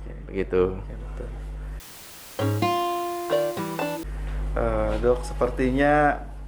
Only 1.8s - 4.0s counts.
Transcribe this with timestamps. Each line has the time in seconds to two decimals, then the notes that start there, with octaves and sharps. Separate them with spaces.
2.39 G#2 C#4 C#5
2.62 F4
3.30 D#3 A#4 D5
3.57 E3 G3
3.79 D4 A5